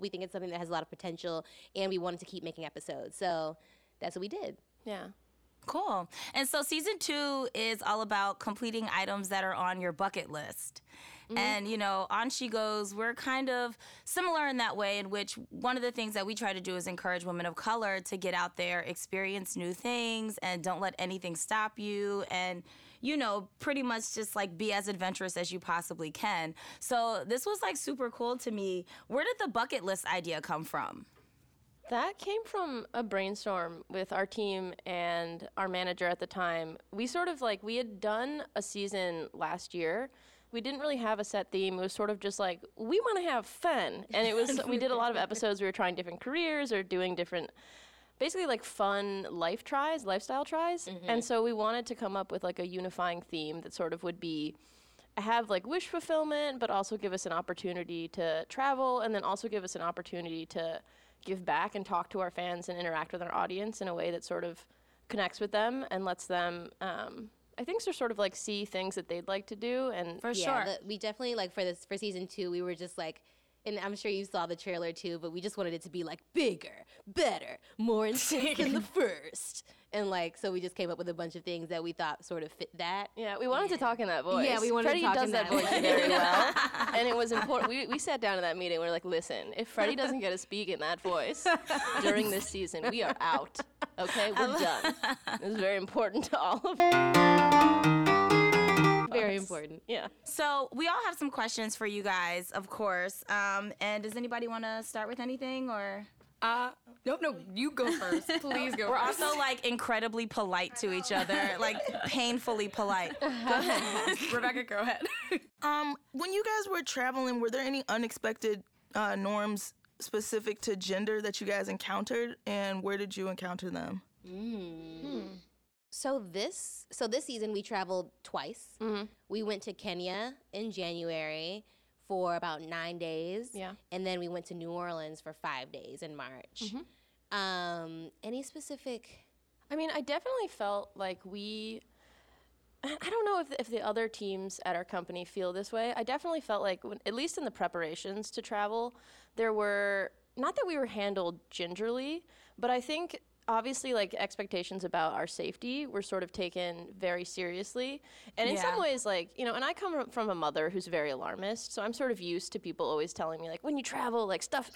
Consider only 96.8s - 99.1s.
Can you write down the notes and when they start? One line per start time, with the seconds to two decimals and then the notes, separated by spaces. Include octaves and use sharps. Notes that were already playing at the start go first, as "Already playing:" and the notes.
Already playing: F4
96.92 C3
97.14 F3 D4
97.38 F2
97.52 D4
97.61 G2 D#4
97.84 D#3
98.06 G2 G4
98.30 D#3 G#4
98.52 F2 G#4
98.68 G4
98.77 D#3
98.84 G4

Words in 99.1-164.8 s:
Very important. Yeah. So we all have some questions for you guys, of course. Um, and does anybody want to start with anything or? Uh, no, no, you go first. Please go We're first. also like incredibly polite to each other, like painfully polite. Go ahead. Rebecca, go ahead. um, when you guys were traveling, were there any unexpected uh, norms specific to gender that you guys encountered, and where did you encounter them? Mm. Hmm. So this, so this season we traveled twice. Mm-hmm. We went to Kenya in January for about nine days. Yeah. And then we went to New Orleans for five days in March. Mm-hmm. Um, any specific I mean, I definitely felt like we. I don't know if, if the other teams at our company feel this way. I definitely felt like, when, at least in the preparations to travel, there were not that we were handled gingerly, but I think obviously like expectations about our safety were sort of taken very seriously and in Yeah. some ways like you know and i come from a mother who's very alarmist so i'm sort of used to people always telling me like when you travel like stuff